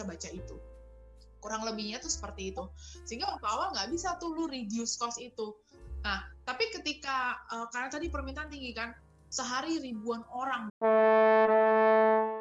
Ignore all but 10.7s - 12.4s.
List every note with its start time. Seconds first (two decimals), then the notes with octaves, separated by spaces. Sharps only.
10.83 A3
11.47 A3